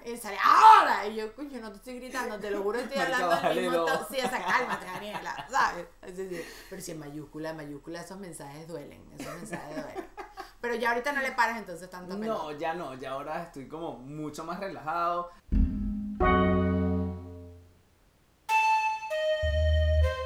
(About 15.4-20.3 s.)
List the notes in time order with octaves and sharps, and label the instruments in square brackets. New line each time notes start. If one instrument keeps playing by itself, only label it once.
[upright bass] G#3 C4
[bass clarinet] F2 [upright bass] F#3 [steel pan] F#4 D#5 F#5
[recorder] A5
D#5
[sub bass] D#2
[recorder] C5